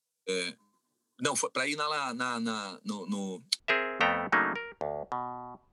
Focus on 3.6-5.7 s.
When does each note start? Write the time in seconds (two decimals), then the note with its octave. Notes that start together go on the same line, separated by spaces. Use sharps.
3.68 C4 G#4 A#4 E5
4.00 F2 A3 B3 A4 G5 A#5
4.32 C#3 F#3 A3 A#3 D4 D#4
4.56 A#4
4.81 D2
5.12 B2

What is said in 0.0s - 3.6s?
é, não, foi para ir na, na, na, no, no,